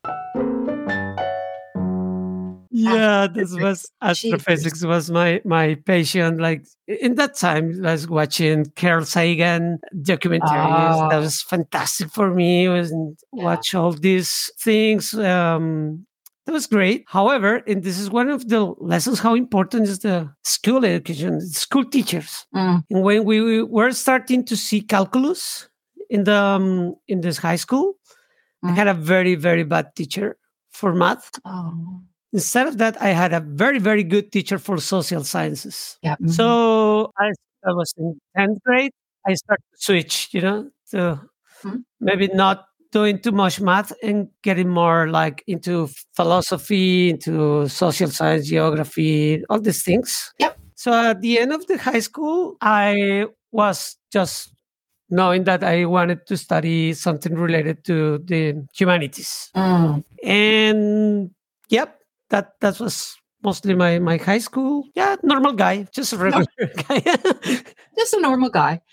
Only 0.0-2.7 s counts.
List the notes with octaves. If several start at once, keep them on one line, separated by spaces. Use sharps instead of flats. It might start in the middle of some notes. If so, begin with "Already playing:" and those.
F#5 E6
A#3 C4 G#4 B4
D4 D5
G2 G#5 A6
C#5 E5 F#5
F#2 F#3